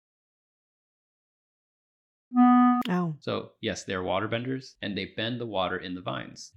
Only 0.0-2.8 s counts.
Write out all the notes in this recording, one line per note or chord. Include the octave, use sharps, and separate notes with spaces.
B3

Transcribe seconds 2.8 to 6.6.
Oh, So, yes, they're waterbenders, and they bend the water in the vines.